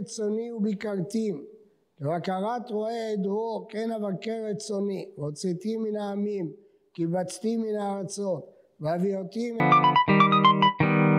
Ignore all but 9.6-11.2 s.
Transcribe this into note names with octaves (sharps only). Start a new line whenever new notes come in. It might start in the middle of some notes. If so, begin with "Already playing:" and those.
Already playing: D3 F3 B3
D6
B5
B5
D#3 G3
D6
D#6
C6
B5
D#3 G3 B3